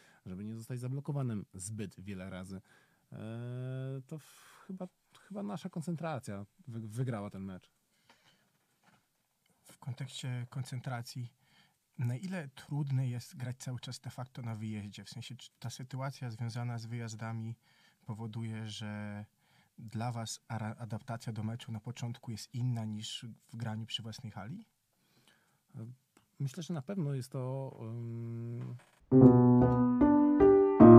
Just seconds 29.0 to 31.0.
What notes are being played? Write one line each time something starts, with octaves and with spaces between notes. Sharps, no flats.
C3
B2 B3
B3
D4
G4
A#2 D#4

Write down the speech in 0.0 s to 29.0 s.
żeby nie zostać zablokowanym zbyt wiele razy. E, to chyba, chyba nasza koncentracja wy, wygrała ten mecz. W kontekście koncentracji, na ile trudne jest grać cały czas de facto na wyjeździe? W sensie, czy ta sytuacja związana z wyjazdami powoduje, że dla was adaptacja do meczu na początku jest inna niż w graniu przy własnej hali? Myślę, że na pewno jest to ym,